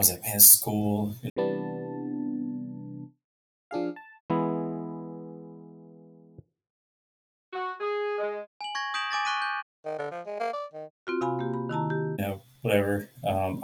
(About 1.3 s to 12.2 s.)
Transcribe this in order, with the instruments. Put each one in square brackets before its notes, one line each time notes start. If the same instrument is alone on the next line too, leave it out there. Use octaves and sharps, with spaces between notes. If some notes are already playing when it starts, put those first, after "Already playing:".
[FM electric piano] C3 E3 G3 B3 D4 A5
F3 D4 G#4 F5
A5
[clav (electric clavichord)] E3 G#3 B3 E4
[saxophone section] F#4
G#4
G#3
[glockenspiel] G#5 F#7
C#6 G#6 A#6
D#6 G6 B6 D7 E7 F#7
G#5 D6 A6 A#6
C#6 F#6 B6 D#7
G6
[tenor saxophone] D#3
D3
F3
G#3
A#3
D5
D#3
[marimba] C4 F4 F#4
C3 F5 G#5 B5
A#3 G4
B5
D#3 E4 A5 A#5
G4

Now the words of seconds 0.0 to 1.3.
was like, man, this is cool, you